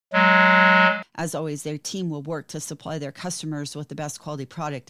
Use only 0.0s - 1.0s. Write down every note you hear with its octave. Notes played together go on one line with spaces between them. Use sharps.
F#3 G#3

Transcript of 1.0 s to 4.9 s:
As always, their team will work to supply their customers with the best quality product